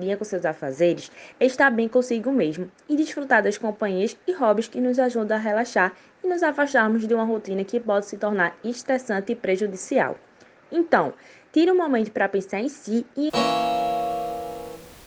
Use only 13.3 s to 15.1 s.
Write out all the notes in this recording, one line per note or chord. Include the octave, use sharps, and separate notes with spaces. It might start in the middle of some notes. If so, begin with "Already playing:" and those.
E3 A#3 C#4